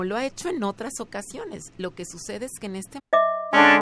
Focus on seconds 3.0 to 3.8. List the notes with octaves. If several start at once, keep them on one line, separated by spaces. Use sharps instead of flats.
D#5 E5 D6
D3 G#3 C#4 D4 G#5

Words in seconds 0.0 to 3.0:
lo ha hecho en otras ocasiones. Lo que sucede es que en este